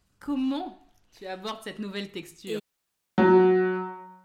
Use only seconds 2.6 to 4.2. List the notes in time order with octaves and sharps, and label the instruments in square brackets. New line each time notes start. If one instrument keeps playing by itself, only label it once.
[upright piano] F#3